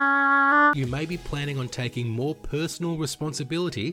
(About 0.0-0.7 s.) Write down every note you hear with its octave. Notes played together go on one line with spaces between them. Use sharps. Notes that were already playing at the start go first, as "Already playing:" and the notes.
Already playing: C#4
D4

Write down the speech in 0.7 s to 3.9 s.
you may be planning on taking more personal responsibility